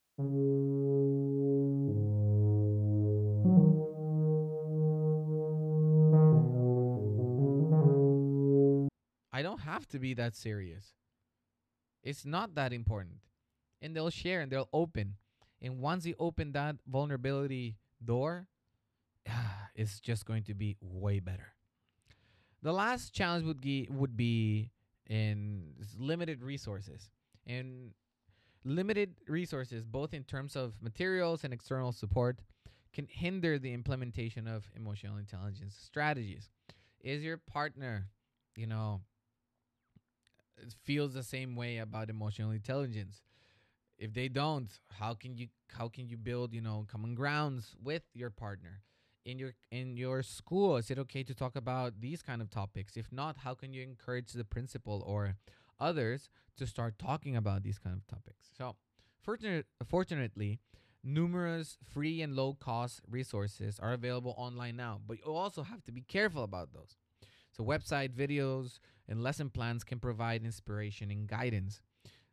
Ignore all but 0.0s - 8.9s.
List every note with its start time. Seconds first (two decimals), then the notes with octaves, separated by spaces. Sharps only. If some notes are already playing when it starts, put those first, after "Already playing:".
0.18 C#3
1.88 G#2
3.45 F#3
3.57 D#3
6.12 D#3
6.32 B2
6.54 B2
6.76 B2
6.96 G#2
7.18 B2
7.38 C#3
7.59 D#3
7.71 D#3
7.81 C#3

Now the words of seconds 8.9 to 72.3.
I don't have to be that serious. It's not that important. And they'll share and they'll open. And once you open that vulnerability door, it's just going to be way better. The last challenge would be would be in limited resources. And Limited resources, both in terms of materials and external support, can hinder the implementation of emotional intelligence strategies. Is your partner, you know, feels the same way about emotional intelligence? If they don't, how can you how can you build, you know, common grounds with your partner? in your in your school is it okay to talk about these kind of topics if not how can you encourage the principal or others to start talking about these kind of topics so fortunate, fortunately numerous free and low cost resources are available online now but you also have to be careful about those. So website videos and lesson plans can provide inspiration and guidance.